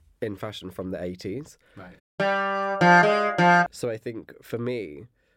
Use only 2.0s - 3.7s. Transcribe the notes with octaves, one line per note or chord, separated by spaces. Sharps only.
G3
F3
G#3
F3